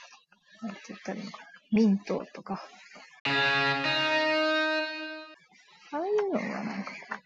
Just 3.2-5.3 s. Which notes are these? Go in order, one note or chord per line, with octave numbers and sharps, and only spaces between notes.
C#3 C#4
D#4